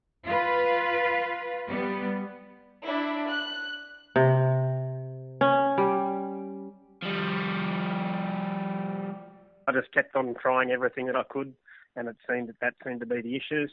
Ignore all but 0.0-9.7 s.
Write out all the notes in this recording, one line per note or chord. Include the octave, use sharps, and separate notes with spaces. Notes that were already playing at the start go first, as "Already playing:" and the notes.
F4 B4
G3 B3
D4 E4
F#6
C3
C#4
G3
F3 G3